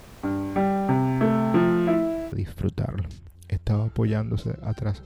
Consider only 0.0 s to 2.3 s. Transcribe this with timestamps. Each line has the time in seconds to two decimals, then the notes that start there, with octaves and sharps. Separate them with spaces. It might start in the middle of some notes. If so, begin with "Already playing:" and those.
0.23 G2
0.56 G3
0.89 C3
1.21 A3
1.54 F3
1.87 E4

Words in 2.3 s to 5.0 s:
disfrutarlo. Estaba apoyándose atrás